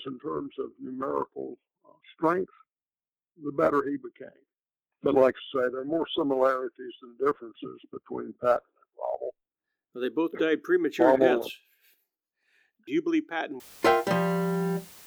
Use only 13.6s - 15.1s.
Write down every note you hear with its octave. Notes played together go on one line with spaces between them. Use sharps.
F4 A#4 E5 F5 G5
F3 G3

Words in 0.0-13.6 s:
in terms of numerical uh, strength, the better he became. But like I say, there are more similarities than differences between Patton and Rommel. Well, they both died premature deaths. Do you believe Patton